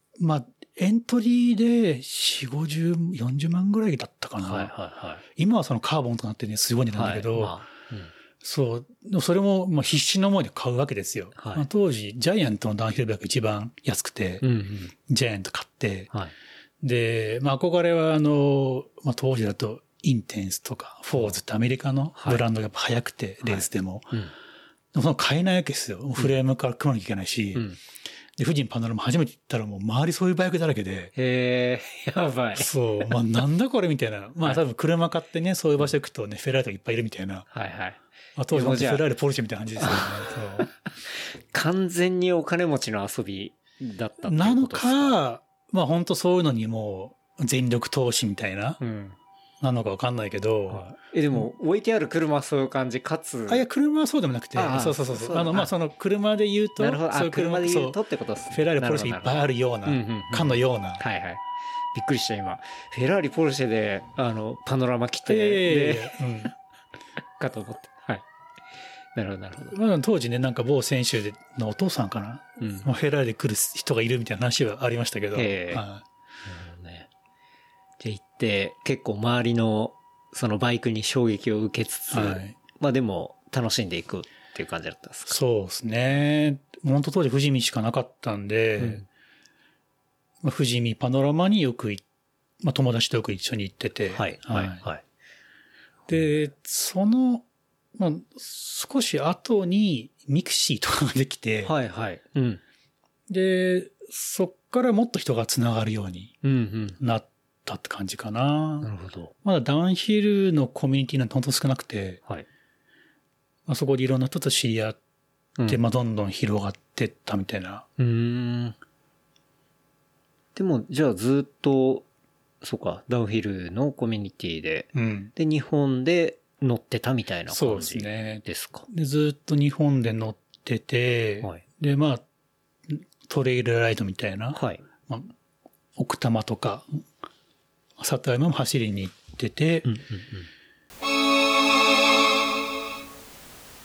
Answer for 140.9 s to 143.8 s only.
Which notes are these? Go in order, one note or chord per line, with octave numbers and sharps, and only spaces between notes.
A3 C#4 C#6 D#6 E6